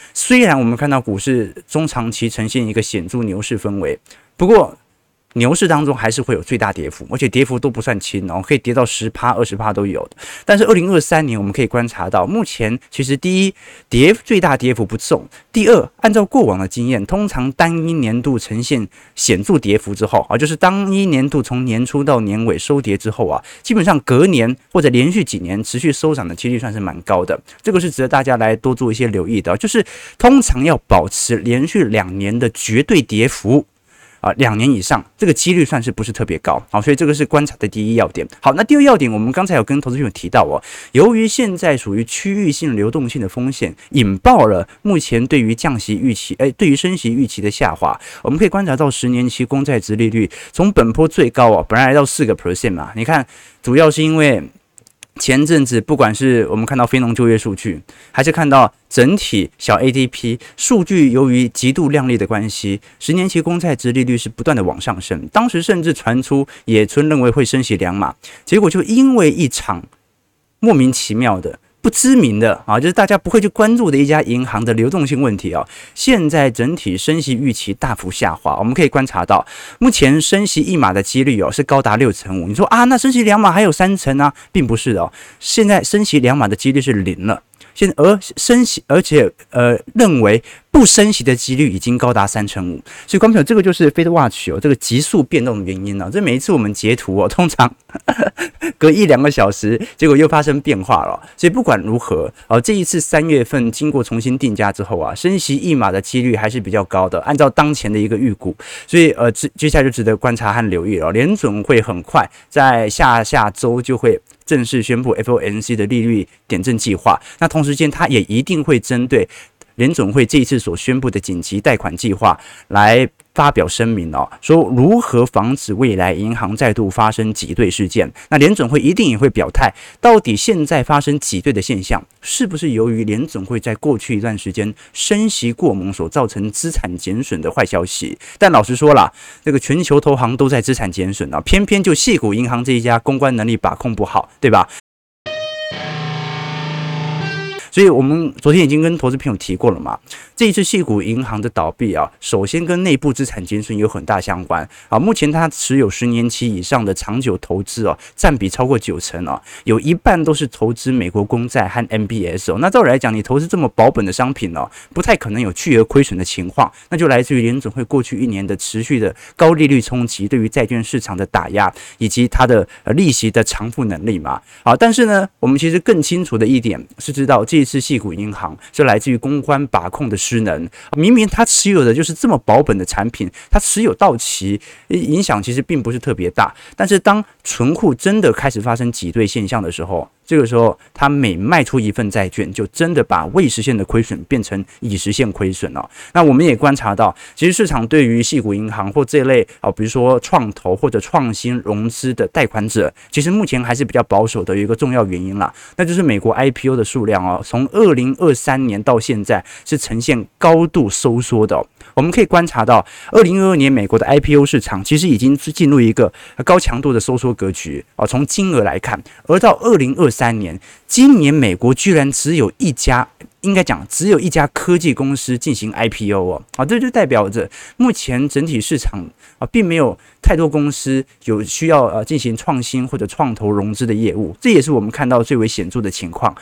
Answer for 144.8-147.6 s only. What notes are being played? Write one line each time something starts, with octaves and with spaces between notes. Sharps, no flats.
D#5
D#3 A4
G4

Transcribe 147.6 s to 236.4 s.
所以我们昨天已经跟投资朋友提过了嘛，这一次矽谷银行的倒闭啊，首先跟内部资产减损有很大相关啊。目前它持有十年期以上的长久投资哦，占比超过九成哦，有一半都是投资美国公债和 MBS 哦。那照理来讲，你投资这么保本的商品哦，不太可能有巨额亏损的情况，那就来自于联总会过去一年的持续的高利率冲击对于债券市场的打压，以及它的利息的偿付能力嘛。好，但是呢，我们其实更清楚的一点是知道，这一次系股银行是来自于公关把控的失能，明明它持有的就是这么保本的产品，它持有到期影响其实并不是。特别大，但是当存库真的开始发生挤兑现象的时候，这个时候他每卖出一份债券，就真的把未实现的亏损变成已实现亏损了。那我们也观察到，其实市场对于系股银行或这类啊，比如说创投或者创新融资的贷款者，其实目前还是比较保守的，有一个重要原因啦，那就是美国 IPO 的数量哦，从二零二三年到现在是呈现高度收缩的。我们可以观察到，二零二二年美国的 IPO 市场其实已经是进入一个 高强度的收缩格局啊。从金额来看，而到二零二三年，今年美国居然只有一家。应该讲，只有一家科技公司进行 IPO 哦，啊，这就代表着目前整体市场 啊，并没有太多公司有需要呃进行创新或者创投融资的业务，这也是我们看到最为显著的情况。